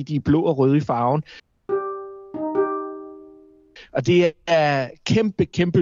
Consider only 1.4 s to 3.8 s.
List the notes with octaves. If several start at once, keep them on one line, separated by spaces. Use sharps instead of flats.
G4
D#4
G4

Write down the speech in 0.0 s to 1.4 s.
de er blå og røde i farven.